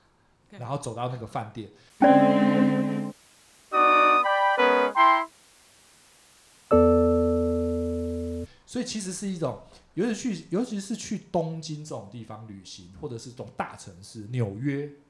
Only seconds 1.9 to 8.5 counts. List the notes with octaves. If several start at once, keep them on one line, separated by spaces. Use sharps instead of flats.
D3 G#3 C4 C#4 D5
B3 D4 D#4 F#4 D5 D#6
D5 G5 B5
G#3 B3 C#4 A#4 B4
E4 G5 A#5 C6
E2 B3 A4 D5 E6